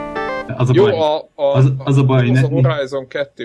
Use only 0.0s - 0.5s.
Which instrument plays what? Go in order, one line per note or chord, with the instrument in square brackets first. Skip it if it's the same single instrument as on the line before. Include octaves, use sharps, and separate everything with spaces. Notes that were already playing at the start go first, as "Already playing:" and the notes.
Already playing: [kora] E3 A3 D4
[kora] G4 [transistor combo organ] A4
[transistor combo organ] C5